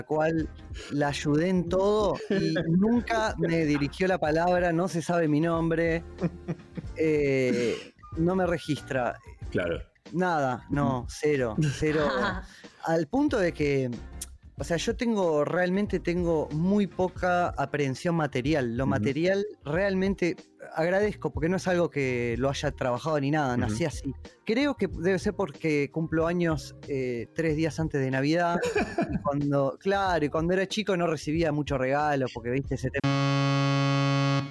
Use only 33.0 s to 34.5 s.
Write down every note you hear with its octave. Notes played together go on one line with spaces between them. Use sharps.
C#3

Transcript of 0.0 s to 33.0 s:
cual la ayudé en todo y nunca me dirigió la palabra, no se sabe mi nombre, eh, no me registra. Claro. Nada, no, cero, cero. Al punto de que, o sea, yo tengo, realmente tengo muy poca aprehensión material. Lo material realmente agradezco porque no es algo que lo haya trabajado ni nada, nací así. Creo que debe ser porque cumplo años eh, tres días antes de Navidad. y cuando, claro, y cuando era chico no recibía mucho regalo porque, viste, se te